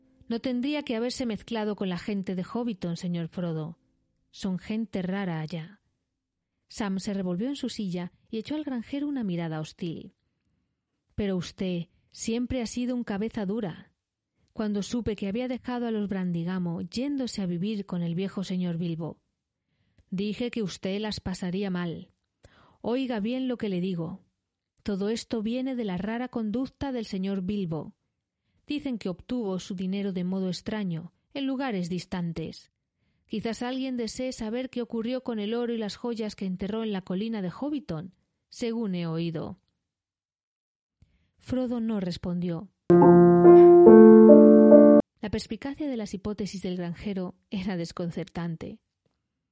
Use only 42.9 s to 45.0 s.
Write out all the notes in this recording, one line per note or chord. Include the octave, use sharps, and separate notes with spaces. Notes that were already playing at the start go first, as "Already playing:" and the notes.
Already playing: F3
F3
F4
A3
D4
D4